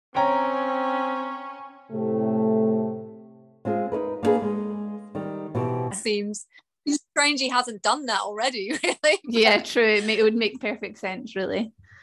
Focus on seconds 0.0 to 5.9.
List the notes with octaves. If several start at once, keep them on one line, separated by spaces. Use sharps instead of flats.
C4 C#4 C#5 G5 A#5
A2 C3 A3
G#3 C4 F4 G#4
D#4 E4 A#4 B4
A#3 B3 D4 G#4 B4
G#3
D#3 G3
B2 E3 C4 G4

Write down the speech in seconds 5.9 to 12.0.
it seems strange he hasn't done that already, really. yeah, true. It, would make perfect sense, really.